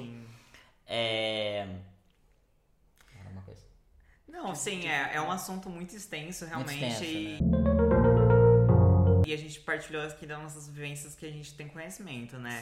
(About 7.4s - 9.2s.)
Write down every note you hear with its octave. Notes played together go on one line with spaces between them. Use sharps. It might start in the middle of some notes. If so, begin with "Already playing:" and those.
Already playing: D#2 C#3 F3 A3
C5
C#5
A#4
A#1 A#2 F3 C5
A#4
A4
A#4
F#2 C#3 F3
A#4